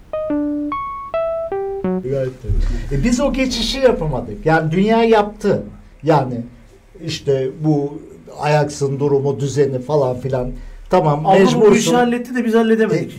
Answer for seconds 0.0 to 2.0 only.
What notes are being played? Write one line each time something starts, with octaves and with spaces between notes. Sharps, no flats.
D#5
D4
C#6
E5
G4
F#3